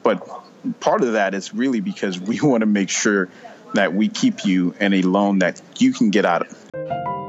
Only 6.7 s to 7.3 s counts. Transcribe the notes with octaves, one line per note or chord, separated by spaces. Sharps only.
D#3 C5
F#1 F5
G3 B5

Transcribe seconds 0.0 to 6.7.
But part of that is really because we want to make sure that we keep you in a loan that you can get out of.